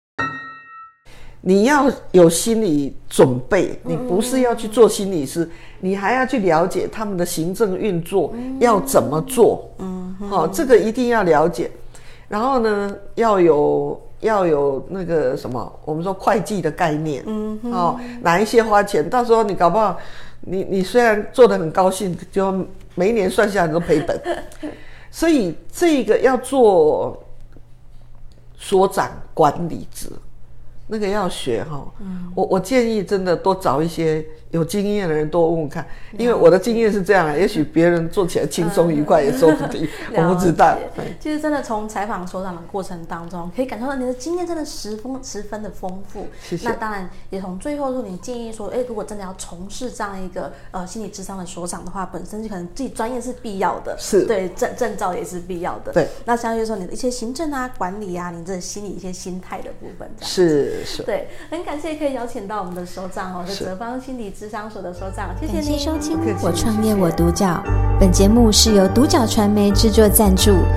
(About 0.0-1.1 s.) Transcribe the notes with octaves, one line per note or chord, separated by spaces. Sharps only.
E6 A#6